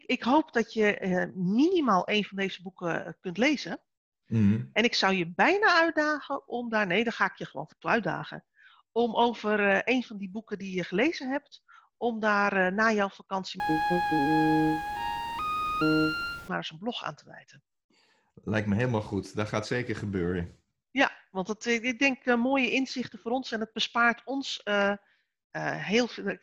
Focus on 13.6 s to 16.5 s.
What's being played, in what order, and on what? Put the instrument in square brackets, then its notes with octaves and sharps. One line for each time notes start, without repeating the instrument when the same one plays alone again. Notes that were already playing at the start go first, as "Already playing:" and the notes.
Already playing: [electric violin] G#5
[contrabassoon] D#3
F3
D#3
C#3
D#3
[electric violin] A#5
D#6
[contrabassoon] D#3 [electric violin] F6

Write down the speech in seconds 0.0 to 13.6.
ik hoop dat je minimaal een van deze boeken kunt lezen. Mm. En ik zou je bijna uitdagen om daar, nee, dan ga ik je gewoon voor uitdagen. Om over een van die boeken die je gelezen hebt, om daar na jouw vakantie